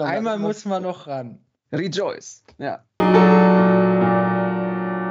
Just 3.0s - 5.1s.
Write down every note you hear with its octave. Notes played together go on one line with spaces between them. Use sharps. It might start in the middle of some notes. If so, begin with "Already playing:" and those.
Already playing: A#2 F#3 D4 D#4 G#4
F#3 A4
A#2
A#2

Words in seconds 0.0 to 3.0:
Einmal muss man noch ran. Rejoice, ja.